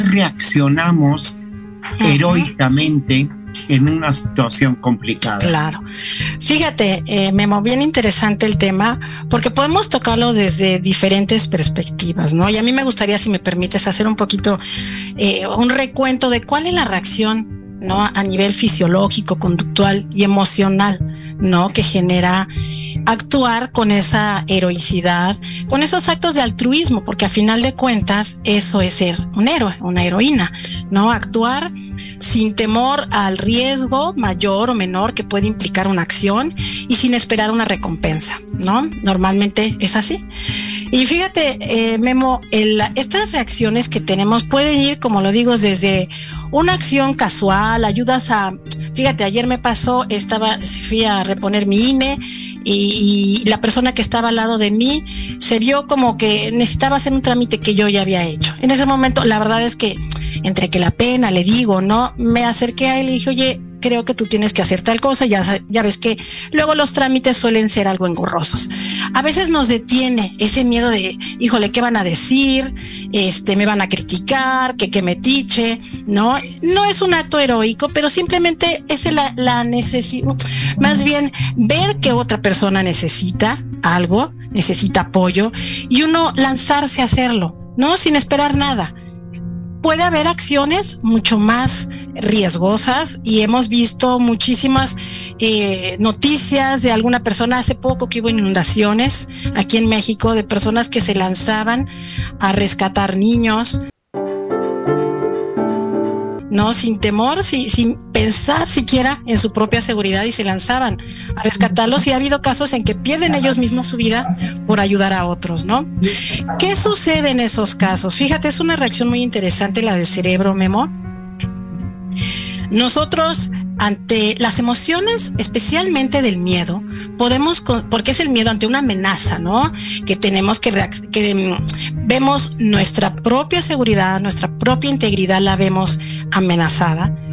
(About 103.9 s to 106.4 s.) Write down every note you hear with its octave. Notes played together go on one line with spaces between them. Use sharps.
G3 D4 G4
G3 C4 F4 A4
D3 G3 F4 A4
G3 F4 A4
A2 A3 D4 G4
A2 A3 D4 G4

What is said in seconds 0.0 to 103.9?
reaccionamos heroicamente en una situación complicada. Claro. Fíjate, eh, Memo, bien interesante el tema, porque podemos tocarlo desde diferentes perspectivas, ¿no? Y a mí me gustaría, si me permites, hacer un poquito eh, un recuento de cuál es la reacción, ¿no? A nivel fisiológico, conductual y emocional, ¿no? Que genera actuar con esa heroicidad, con esos actos de altruismo, porque a final de cuentas eso es ser un héroe, una heroína, ¿no? Actuar sin temor al riesgo mayor o menor que puede implicar una acción y sin esperar una recompensa, ¿no? Normalmente es así. Y fíjate, eh, Memo, estas reacciones que tenemos pueden ir, como lo digo, desde una acción casual, ayudas a, fíjate, ayer me pasó, estaba, fui a reponer mi INE y, la persona que estaba al lado de mí se vio como que necesitaba hacer un trámite que yo ya había hecho. En ese momento, la verdad es que entre que la pena, le digo, ¿no? Me acerqué a él y dije, oye, creo que tú tienes que hacer tal cosa, ya, ya ves que luego los trámites suelen ser algo engorrosos. A veces nos detiene ese miedo de, híjole, ¿qué van a decir? Este, me van a criticar, que, que me tiche, ¿no? No es un acto heroico, pero simplemente es la, la necesidad, más bien ver que otra persona necesita algo, necesita apoyo, y uno lanzarse a hacerlo, ¿no? Sin esperar nada puede haber acciones mucho más riesgosas y hemos visto muchísimas eh, noticias de alguna persona hace poco que hubo inundaciones aquí en México de personas que se lanzaban a rescatar niños,